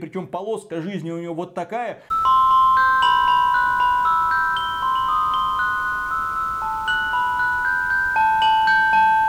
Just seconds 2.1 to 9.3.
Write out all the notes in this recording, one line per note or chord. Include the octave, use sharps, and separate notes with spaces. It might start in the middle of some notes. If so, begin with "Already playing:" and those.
Already playing: E6
C6
C6
G6
B5 F#7
B5
F#6
B5
E6
G6
G6 G7
C6
F#7
D#6
C6 G7
F#6
F#6
E6
E6
A5
F#6 F#7
B5
F#6
G6
G6
A5
A5 F#7
G6
A5